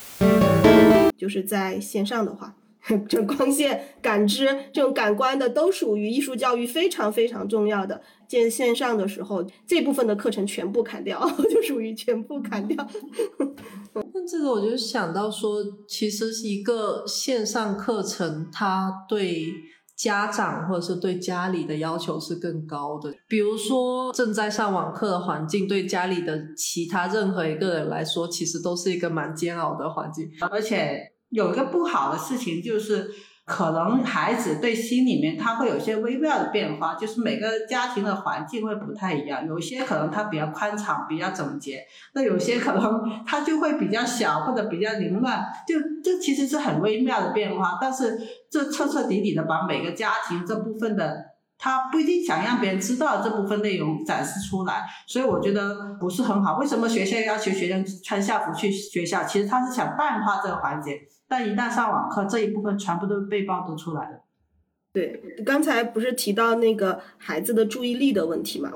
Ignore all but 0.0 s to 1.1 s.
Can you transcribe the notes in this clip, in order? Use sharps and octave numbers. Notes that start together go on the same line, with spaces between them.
G3 A3 G4
G#2 E3 G3 C#5
A3 A#3 D#4 E4 G#4 A4
E4 G4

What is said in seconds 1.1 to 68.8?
就是在线上的话，这光线感知这种感官的都属于艺术教育非常非常重要的。见线上的时候，这部分的课程全部砍掉， 就属于全部砍掉。那这个我就想到说，其实是一个线上课程，它对。家长或者是对家里的要求是更高的，比如说正在上网课的环境，对家里的其他任何一个人来说，其实都是一个蛮煎熬的环境，而且有一个不好的事情就是。可能孩子对心里面他会有些微妙的变化，就是每个家庭的环境会不太一样，有些可能他比较宽敞、比较整洁，那有些可能他就会比较小或者比较凌乱，就这其实是很微妙的变化。但是这彻彻底底的把每个家庭这部分的。他不一定想让别人知道这部分内容展示出来，所以我觉得不是很好。为什么学校要求学生穿校服去学校？其实他是想淡化这个环节，但一旦上网课，这一部分全部都是被暴露出来了。对，刚才不是提到那个孩子的注意力的问题嘛？